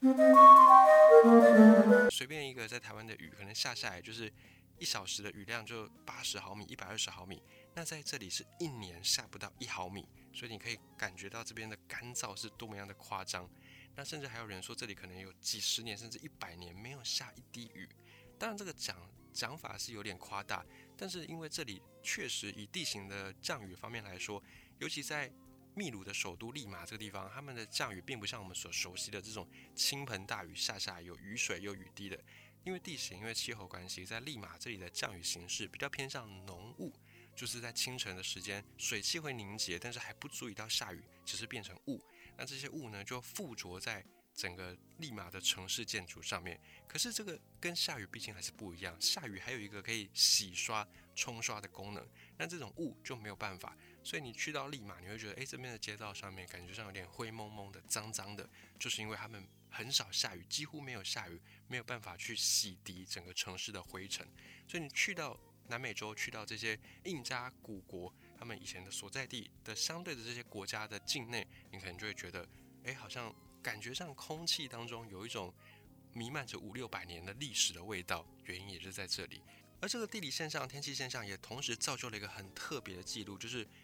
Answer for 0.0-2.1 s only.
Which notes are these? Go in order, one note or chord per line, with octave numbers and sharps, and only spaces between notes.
C4
D#5
C#6
C6
G5
D#5
A#4
A#3
D5
A3
G#3
B4